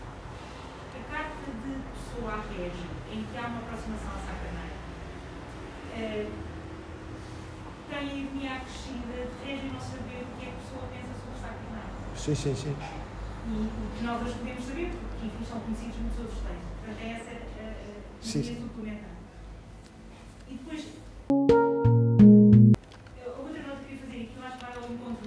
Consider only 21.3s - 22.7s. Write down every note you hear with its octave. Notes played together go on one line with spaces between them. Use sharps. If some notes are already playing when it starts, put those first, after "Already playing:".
Already playing: C#4
A#4
A#2
G#3
A#2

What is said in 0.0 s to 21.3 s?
a carta de pessoa à régio, em que há uma aproximação à sacaneira, eh, tem a ironia acrescida de régio não saber o que é que a pessoa pensa sobre sacaneira. Sim, sim, sim. E o que nós hoje podemos saber, porque enfim são conhecidos muitos outros textos. Portanto, é essa a, a ironia sim. suplementar. E depois,